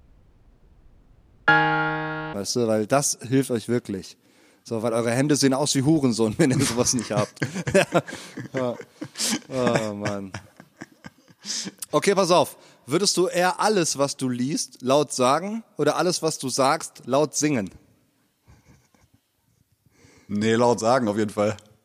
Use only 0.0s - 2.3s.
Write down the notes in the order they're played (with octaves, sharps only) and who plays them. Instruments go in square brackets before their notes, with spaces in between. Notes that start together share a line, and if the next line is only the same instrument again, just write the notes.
[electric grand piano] D#3 G#5 F6 G#6